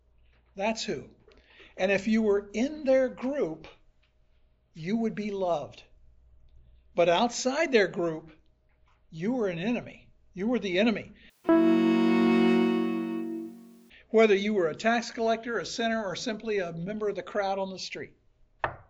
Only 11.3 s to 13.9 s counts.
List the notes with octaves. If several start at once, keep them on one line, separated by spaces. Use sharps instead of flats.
F#3 A#3 E4 F#4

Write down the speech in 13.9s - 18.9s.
whether you were a tax collector, a sinner, or simply a member of the crowd on the street.